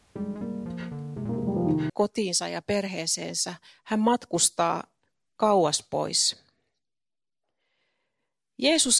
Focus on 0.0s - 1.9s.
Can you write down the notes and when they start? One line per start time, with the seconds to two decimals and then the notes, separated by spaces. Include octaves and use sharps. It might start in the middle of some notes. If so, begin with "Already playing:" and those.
0.15 G3 G#3
0.36 G#3
0.41 G3 A#3
0.66 F3
0.92 D3
1.16 C3 G#3
1.25 A#2
1.29 C3 A#3
1.38 G#3
1.47 G3
1.56 F3
1.66 D#3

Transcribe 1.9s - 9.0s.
kotiinsa ja perheeseensä, hän matkustaa kauas pois. Jeesus